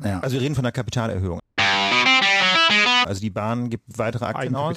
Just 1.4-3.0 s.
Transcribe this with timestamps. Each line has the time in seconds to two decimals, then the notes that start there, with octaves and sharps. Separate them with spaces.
1.59 G2
1.92 B2
2.06 C4
2.22 G3
2.40 F#3
2.55 E4
2.70 G#3
2.86 B3